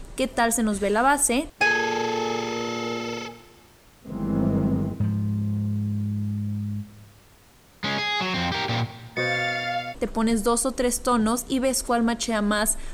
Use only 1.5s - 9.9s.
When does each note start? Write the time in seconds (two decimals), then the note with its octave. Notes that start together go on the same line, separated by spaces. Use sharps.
1.61 A#2 G#4 A4 G#5
4.04 G1 D#3 E3 F#3 G#3 C4
5.00 G#2 F3
7.84 G#3 C#4
7.98 G#4
8.21 F#3
8.34 F2 C4
8.52 G4 A#4
8.69 A#2 G4
9.17 B2 F#4 C5 F5 A6 C#7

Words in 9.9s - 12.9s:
Te pones dos o tres tonos y ves cuál machea más